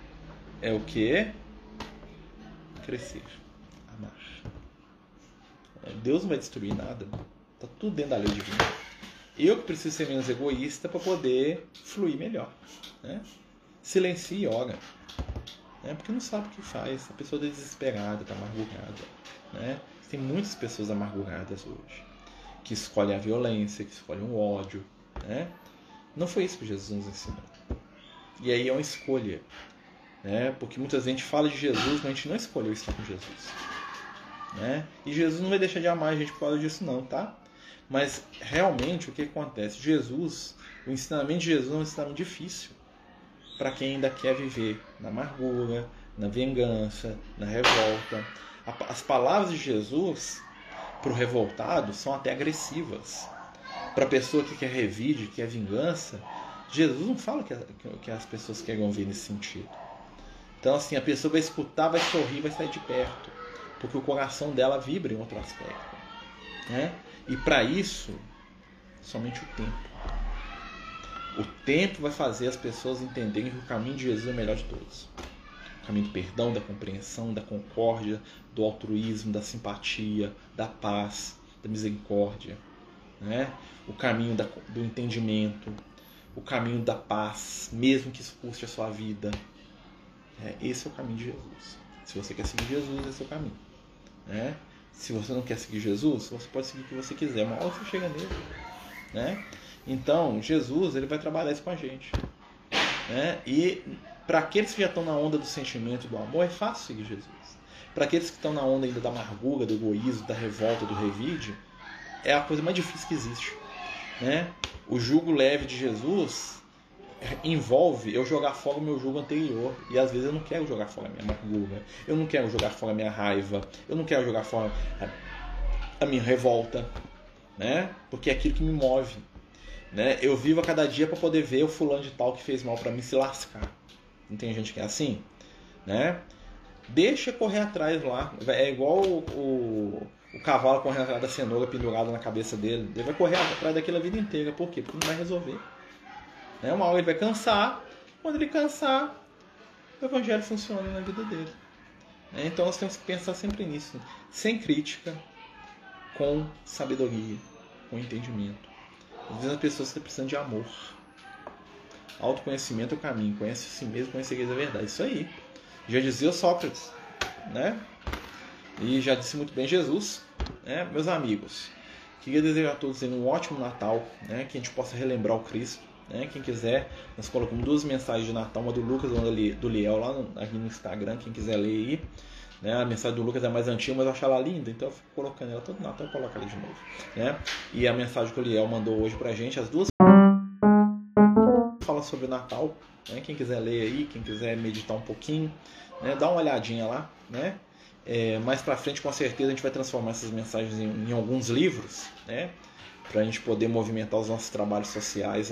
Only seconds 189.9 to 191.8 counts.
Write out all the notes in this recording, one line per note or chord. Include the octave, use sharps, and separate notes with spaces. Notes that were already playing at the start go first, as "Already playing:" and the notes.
F#3
G3
G#3
G#3
A3
B3
A#3